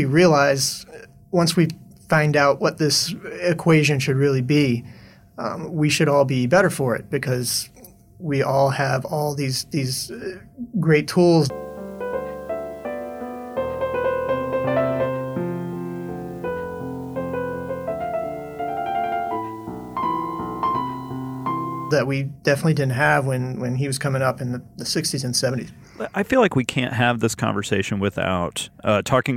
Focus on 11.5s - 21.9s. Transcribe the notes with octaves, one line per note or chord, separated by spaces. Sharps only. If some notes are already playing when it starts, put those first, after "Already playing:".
Already playing: D2 G3 C5
G3
B4
D2 C5
D2 E5
B3 D5
B3
E1 C5
C5
E1 B4
C5
C3 C5
C5
C3 D5
E5
C3 C5
F3
C3
D2
F1 B4
C3
F2 C5
B4
F2
C5
D2 E5
F5
E5
D3
D3 F5
G5
F5
G5
A3 F5
G5
F5
A2 B5
B1
C6
E3 B5
B1
C6
C3 B5
C3
E3 C6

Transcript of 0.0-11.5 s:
realize, once we find out what this equation should really be, um, we should all be better for it because we all have all these these uh, great tools